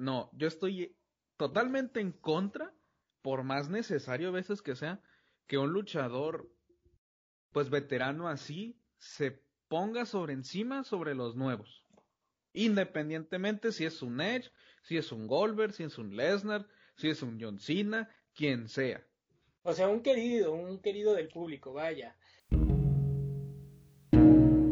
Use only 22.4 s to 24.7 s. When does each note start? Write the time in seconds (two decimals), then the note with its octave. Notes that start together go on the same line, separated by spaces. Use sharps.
22.52 A#1 D#2
22.67 C#3 F#3
24.13 B1 A#2 C#3 D#4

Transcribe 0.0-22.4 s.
No, yo estoy totalmente en contra, por más necesario a veces que sea, que un luchador, pues veterano así, se ponga sobre encima sobre los nuevos. Independientemente si es un Edge, si es un Goldberg, si es un Lesnar, si es un John Cena, quien sea. O sea, un querido, un querido del público, vaya.